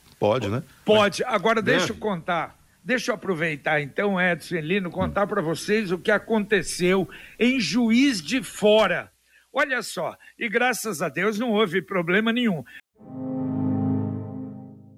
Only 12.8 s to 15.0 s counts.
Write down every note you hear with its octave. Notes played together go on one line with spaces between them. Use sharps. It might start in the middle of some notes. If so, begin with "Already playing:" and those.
G#2 C3 D#3 G#3 A3 C4